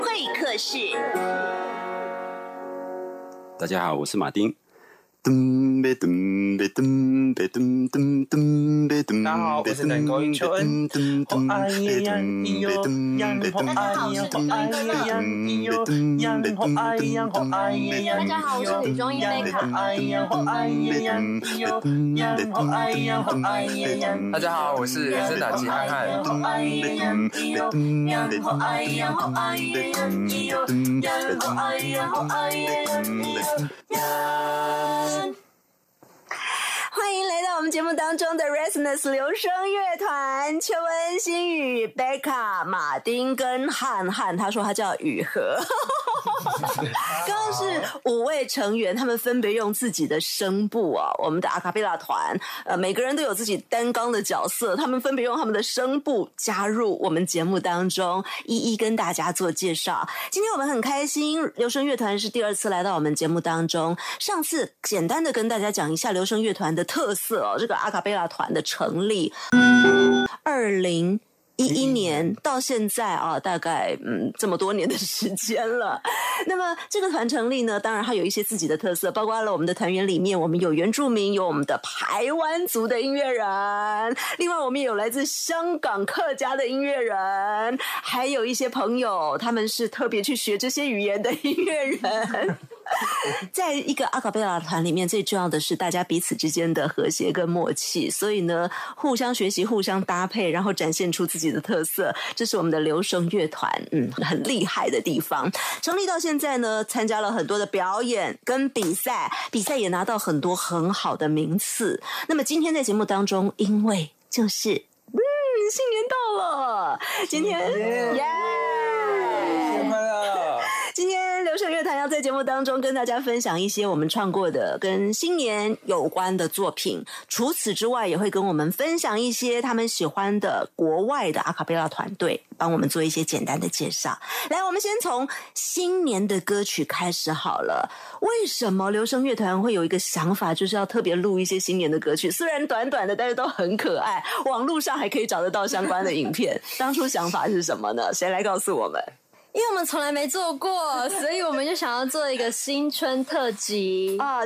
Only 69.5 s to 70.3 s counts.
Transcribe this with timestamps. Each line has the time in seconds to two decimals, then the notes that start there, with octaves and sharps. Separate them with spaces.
69.52 B3 F#6
69.84 G4